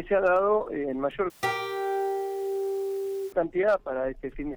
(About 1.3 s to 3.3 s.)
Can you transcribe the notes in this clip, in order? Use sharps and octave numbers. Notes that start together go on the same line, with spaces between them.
G4 A#4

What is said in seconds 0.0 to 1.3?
se ha dado en mayor